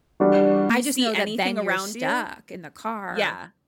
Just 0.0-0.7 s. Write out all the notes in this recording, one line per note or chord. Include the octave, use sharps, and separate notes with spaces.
E3 G3 D4 F#4